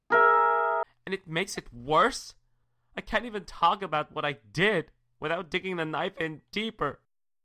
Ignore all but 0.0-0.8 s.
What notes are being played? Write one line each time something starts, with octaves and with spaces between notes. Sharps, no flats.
G#4 A#4 E5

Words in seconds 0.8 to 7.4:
and it makes it worse? I can't even talk about what I did without digging the knife in deeper.